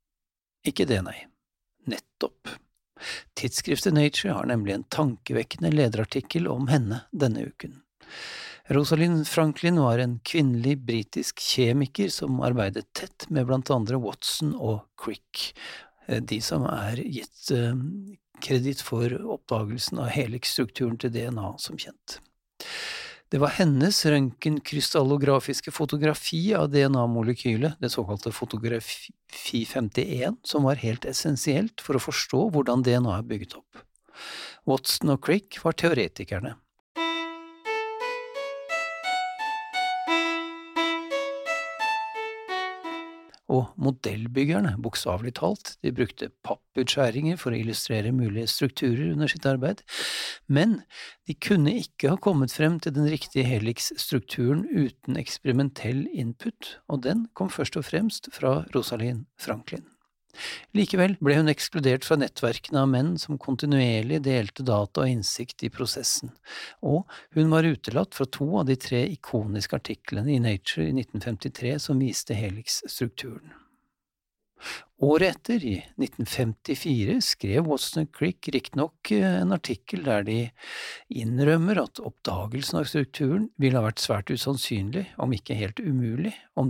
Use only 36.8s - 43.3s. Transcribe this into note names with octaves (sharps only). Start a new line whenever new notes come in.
E4
A4
B4
C#5
E5
F#5
A5
F#5
E4
E4
C#5
E5
A5
A4
F#4
E4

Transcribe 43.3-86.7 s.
og modellbyggerne, bokstavelig talt, de brukte papputskjæringer for å illustrere mulige strukturer under sitt arbeid, men de kunne ikke ha kommet frem til den riktige helix-strukturen uten eksperimentell input, og den kom først og fremst fra Rosalind Franklin. Likevel ble hun ekskludert fra nettverkene av menn som kontinuerlig delte data og innsikt i prosessen, og hun var utelatt fra to av de tre ikoniske artiklene i Nature i 1953 som viste Helix-strukturen. Året etter, i 1954, skrev Watson Crick riktignok en artikkel der de innrømmer at oppdagelsen av strukturen ville ha vært svært usannsynlig, om ikke helt umulig, om